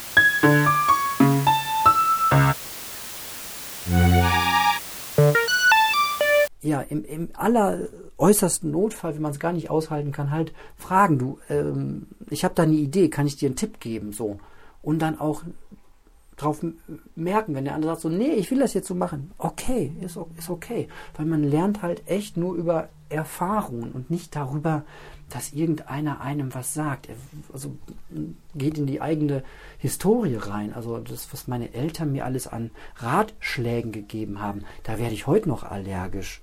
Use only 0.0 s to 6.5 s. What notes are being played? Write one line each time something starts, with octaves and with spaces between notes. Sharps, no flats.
G#6
D3
D6
C#6
C#3
A5
E6
C#2
F2 F#5
G#5 A#5 D6
D3
A#4
F#6
A5
D6
D5